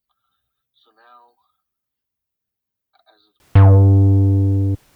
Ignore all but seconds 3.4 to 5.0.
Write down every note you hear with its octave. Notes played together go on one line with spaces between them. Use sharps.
G2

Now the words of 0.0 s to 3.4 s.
So now, as of